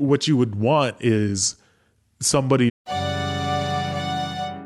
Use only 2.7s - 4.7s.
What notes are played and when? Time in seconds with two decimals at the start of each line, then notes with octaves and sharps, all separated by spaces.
2.90 F#2 C#3 E3 G3 D5 F#5
3.94 D5 F#5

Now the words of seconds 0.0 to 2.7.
what you would want is somebody